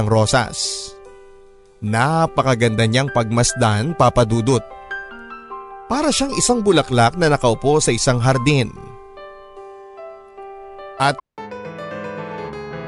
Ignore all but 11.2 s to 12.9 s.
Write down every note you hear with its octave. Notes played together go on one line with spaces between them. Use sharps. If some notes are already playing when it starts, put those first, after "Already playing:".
G#2 A4
B4
E3 B4
D5
G#2 C5
B4
E3 A4
A4
G#4
D2
G#4
C3 E3